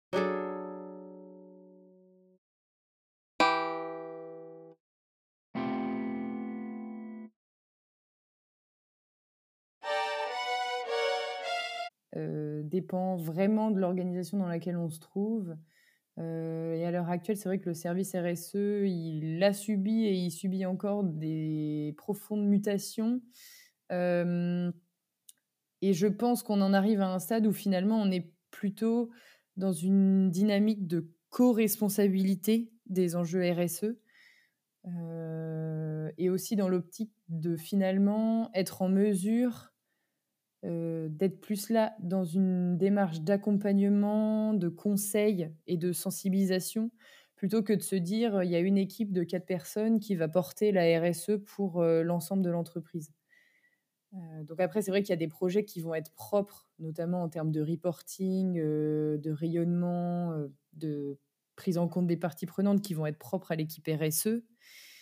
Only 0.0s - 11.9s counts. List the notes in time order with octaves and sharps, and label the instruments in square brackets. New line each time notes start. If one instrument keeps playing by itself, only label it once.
[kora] F#3 D4 G#4 A4
[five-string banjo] E3 G4
[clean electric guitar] A3 B3 C4 F4 G4
[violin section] A4 D5 G5 A5 A#5
B4 F#5
A#4 C#5 D5 F#5
E5 F5